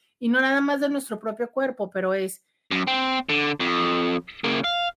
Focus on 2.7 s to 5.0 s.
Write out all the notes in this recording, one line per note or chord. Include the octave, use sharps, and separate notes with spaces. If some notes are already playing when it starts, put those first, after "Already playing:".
F#2
C4
D3
F2
C#3 A#3
F5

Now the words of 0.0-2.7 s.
Y no nada más de nuestro propio cuerpo, pero es